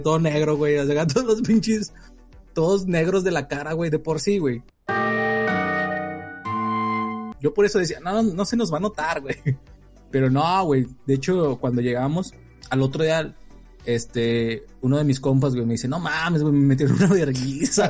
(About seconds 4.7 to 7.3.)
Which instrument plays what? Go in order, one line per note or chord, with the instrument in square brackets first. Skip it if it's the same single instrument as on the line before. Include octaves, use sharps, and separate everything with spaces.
[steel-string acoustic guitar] D2 A#2 A3 [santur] G4 [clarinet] D#5
[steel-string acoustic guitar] F#2 D#3 [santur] F#5
[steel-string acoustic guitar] A2 [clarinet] C6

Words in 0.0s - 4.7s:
todo negro, güey, acá todos los pinches, todos negros de la cara, güey, de por sí, güey.